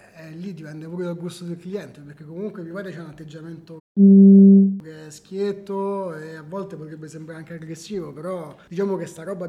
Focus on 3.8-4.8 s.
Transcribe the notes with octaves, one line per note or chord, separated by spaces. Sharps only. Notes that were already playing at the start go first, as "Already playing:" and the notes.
G3